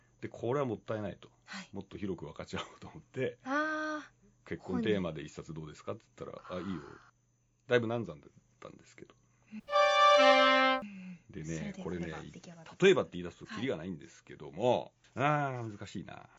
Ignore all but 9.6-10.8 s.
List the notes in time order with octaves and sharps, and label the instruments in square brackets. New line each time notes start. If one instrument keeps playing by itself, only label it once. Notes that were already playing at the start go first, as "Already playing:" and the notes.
[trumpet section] C#5 G5 D6 [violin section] D5
[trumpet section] C4